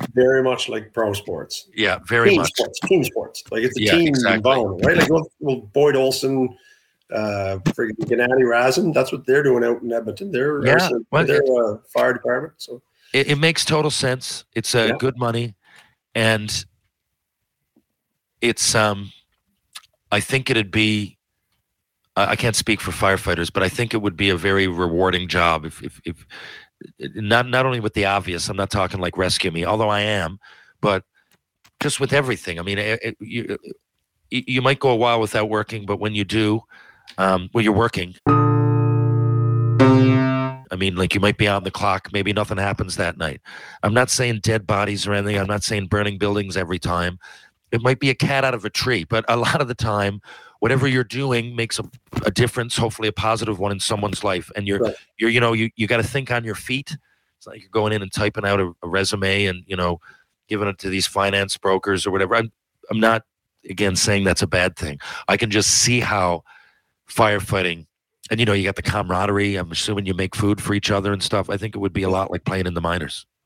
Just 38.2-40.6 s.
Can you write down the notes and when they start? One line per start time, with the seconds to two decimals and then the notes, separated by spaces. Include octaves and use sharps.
38.27 A#2 D3 D#6
39.80 C3